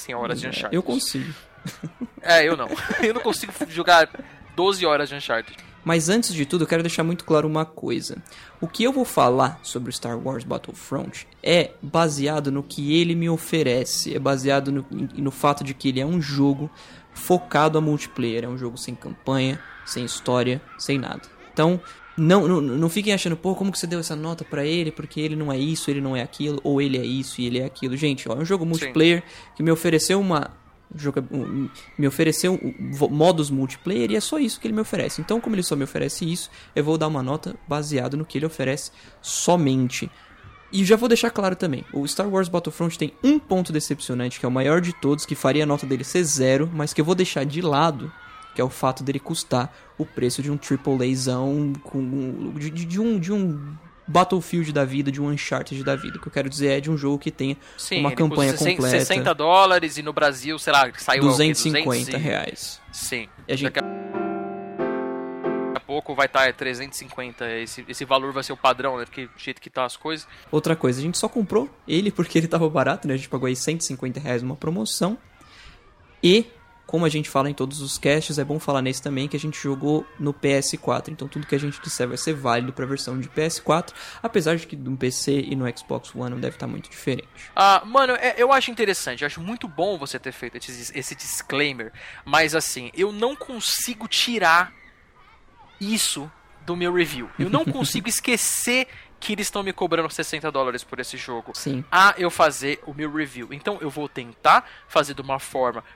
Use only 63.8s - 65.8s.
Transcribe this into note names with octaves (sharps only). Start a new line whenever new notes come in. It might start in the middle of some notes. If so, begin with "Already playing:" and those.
Already playing: A2 G3 F4
A2 G3 F4
F3 A3 C4 G4
F3 A3 C4 G4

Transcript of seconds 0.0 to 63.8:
100 horas de é, Uncharted. Eu consigo. é, eu não. eu não consigo jogar 12 horas de Uncharted. Mas antes de tudo, eu quero deixar muito claro uma coisa. O que eu vou falar sobre Star Wars Battlefront é baseado no que ele me oferece, é baseado no, no fato de que ele é um jogo focado a multiplayer, é um jogo sem campanha, sem história, sem nada. Então, não, não, não fiquem achando, pô, como que você deu essa nota para ele, porque ele não é isso, ele não é aquilo, ou ele é isso e ele é aquilo. Gente, ó, é um jogo multiplayer Sim. que me ofereceu uma me ofereceu modos multiplayer e é só isso que ele me oferece. Então, como ele só me oferece isso, eu vou dar uma nota baseado no que ele oferece somente. E já vou deixar claro também, o Star Wars Battlefront tem um ponto decepcionante, que é o maior de todos, que faria a nota dele ser zero, mas que eu vou deixar de lado, que é o fato dele custar o preço de um AAAzão com de, de um de um Battlefield da vida, de um Uncharted da vida. O que eu quero dizer é de um jogo que tenha Sim, uma campanha completa. 60 dólares e no Brasil, sei lá, saiu 250 200 reais. Sim. Gente... Daqui